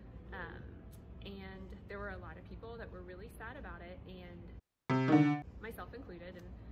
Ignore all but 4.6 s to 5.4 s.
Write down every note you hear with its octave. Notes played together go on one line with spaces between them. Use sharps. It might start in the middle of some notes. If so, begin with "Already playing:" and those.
C3
D#3
D3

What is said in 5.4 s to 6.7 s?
myself included. And